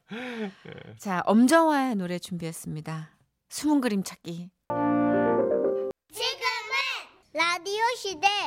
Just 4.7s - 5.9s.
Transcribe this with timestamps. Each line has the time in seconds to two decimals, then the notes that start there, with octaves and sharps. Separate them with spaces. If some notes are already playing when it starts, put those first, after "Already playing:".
Already playing: A#2 F3 A#3 D4
5.13 G4
5.25 F4 A#4
5.38 G4 C5
5.51 A#4 D5
5.63 G4 C5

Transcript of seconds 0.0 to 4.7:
네. 자, 엄정화의 노래 준비했습니다. 숨은 그림 찾기.